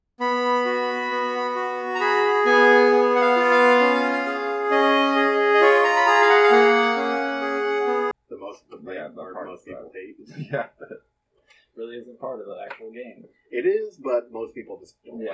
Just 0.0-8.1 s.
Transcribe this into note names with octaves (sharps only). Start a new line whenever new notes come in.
B3 B5
F#4
B3
F#4
A#5
G#4 B5
B3 G#5
B3
F#5
F5
F4
F5
C#4
G#4
C#4 D#5
G#4
D#5
F4 C#5
A#5
B5
G#4 A#5
F5
F#5
F5
A#3 F#5
C#4
G#4
B3